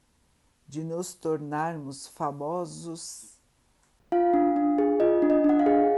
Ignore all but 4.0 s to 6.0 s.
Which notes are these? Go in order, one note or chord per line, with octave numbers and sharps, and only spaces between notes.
F4 F5
D4
D4
G#4
F4 D#5
D4
D#5
D4 F#5
F5
G#4